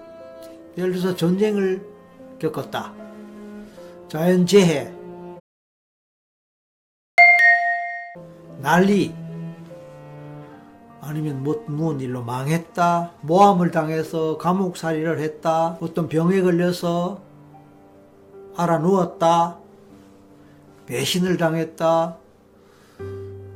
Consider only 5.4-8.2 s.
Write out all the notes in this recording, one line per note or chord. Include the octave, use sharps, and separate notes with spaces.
F5
A#6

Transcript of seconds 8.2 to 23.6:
난리, 아니면 뭐, 무슨 일로 망했다, 모함을 당해서 감옥살이를 했다, 어떤 병에 걸려서 알아 누웠다, 배신을 당했다,